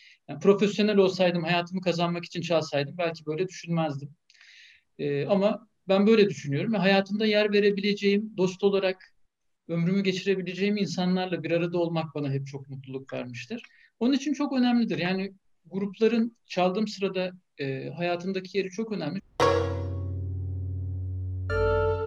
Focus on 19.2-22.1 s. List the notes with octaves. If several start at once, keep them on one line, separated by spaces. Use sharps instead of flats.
F#2 C3 E3 A#3 C#5
G#1 A4 D5 F6